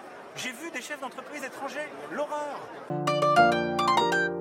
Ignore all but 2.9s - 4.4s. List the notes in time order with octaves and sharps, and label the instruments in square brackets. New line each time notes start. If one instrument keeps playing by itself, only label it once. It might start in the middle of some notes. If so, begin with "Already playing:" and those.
Already playing: [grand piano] D3 F3 D4
[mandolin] D5
D5
[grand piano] F2 F3 A#3 D4 [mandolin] F5
[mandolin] G5
D6
C6
[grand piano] F3 D4 G4 A#4 [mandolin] A#5
[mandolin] G5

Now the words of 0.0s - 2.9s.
j'ai vu des chefs d'entreprise étrangers, l'horreur.